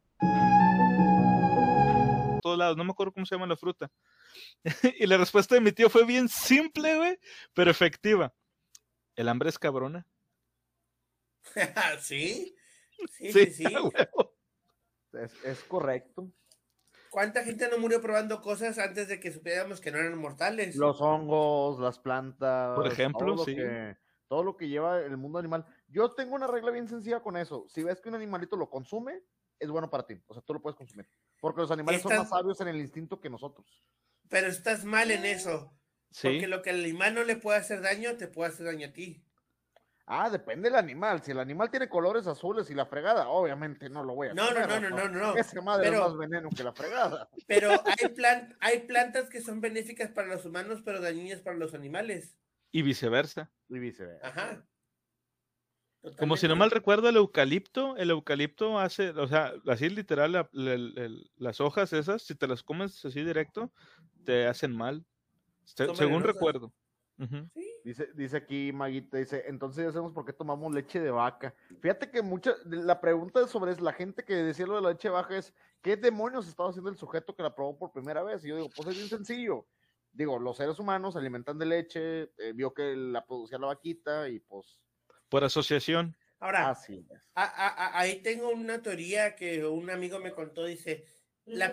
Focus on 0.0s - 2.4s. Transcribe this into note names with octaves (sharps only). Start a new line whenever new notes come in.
B1 G#5
B2
F#3 A5
B3
B1 G#5
B2
F#3
B3
C#2
B2
G#3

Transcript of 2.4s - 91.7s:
todos lados. No me acuerdo cómo se llama la fruta. y la respuesta de mi tío fue bien simple, güey, pero efectiva. ¿El hambre es cabrona? ¿Sí? Sí, sí, sí. Es, es, correcto. ¿Cuánta gente no murió probando cosas antes de que supiéramos que no eran mortales? Los hongos, las plantas. Por ejemplo, todo sí. Lo que, todo lo que lleva el mundo animal. Yo tengo una regla bien sencilla con eso. Si ves que un animalito lo consume, es bueno para ti. O sea, tú lo puedes consumir. Porque los animales Estás... son más sabios en el instinto que nosotros. Pero estás mal en eso. Sí. Porque lo que al animal no le puede hacer daño, te puede hacer daño a ti. Ah, depende del animal. Si el animal tiene colores azules y la fregada, obviamente no lo voy a no, comer. No, no, no, no, no, no. Esa madre pero, es más veneno que la fregada. Pero hay, plan, hay plantas que son benéficas para los humanos, pero dañinas para los animales. Y viceversa. Y viceversa. Ajá. Totalmente. Como si no mal recuerdo, el eucalipto, el eucalipto hace, o sea, así literal, la, la, la, las hojas esas, si te las comes así directo, te hacen mal. Se, según recuerdo. Uh -huh. ¿Sí? Dice, dice aquí Maguita, dice, entonces ya sabemos por qué tomamos leche de vaca. Fíjate que mucha, la pregunta sobre la gente que decía lo de la leche de vaca es, ¿qué demonios estaba haciendo el sujeto que la probó por primera vez? Y yo digo, pues es bien sencillo. Digo, los seres humanos se alimentan de leche, eh, vio que la producía la vaquita y pues... Por asociación. Ahora, Así es. A, a, a, ahí tengo una teoría que un amigo me contó, dice, la